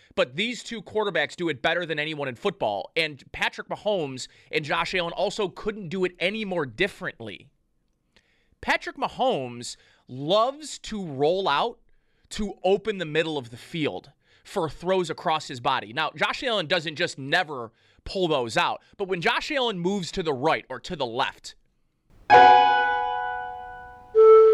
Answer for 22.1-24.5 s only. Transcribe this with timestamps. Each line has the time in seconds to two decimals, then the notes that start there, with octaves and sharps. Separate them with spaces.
22.30 B4 F#5 G#5
24.15 A4